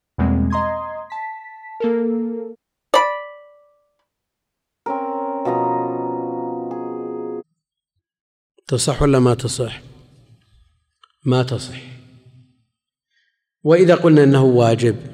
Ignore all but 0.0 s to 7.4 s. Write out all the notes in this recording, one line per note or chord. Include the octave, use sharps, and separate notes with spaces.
E2 B2 G3 G#3 A#3 C4
D#5 A#5 C6 D#6 G#6
A5 B6
A#3 A4 A#4
D5 B5
C4 C#4 A#4
B2 F3 D#5 A#5
G#4